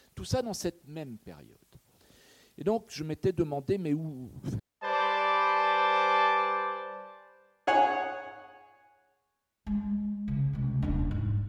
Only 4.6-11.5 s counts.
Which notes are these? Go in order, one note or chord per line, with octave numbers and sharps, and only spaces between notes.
G3 B4 C5 D5 G#5 A5
G#4 C#5 F#5 G#5
G#3
C#3
C#2 C3
D#1 D4
G#2